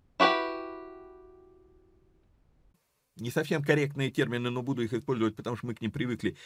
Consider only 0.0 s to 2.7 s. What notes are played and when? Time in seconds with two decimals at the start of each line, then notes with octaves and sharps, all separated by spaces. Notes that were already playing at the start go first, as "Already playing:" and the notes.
0.20 E4 F#4 G4 B4 G5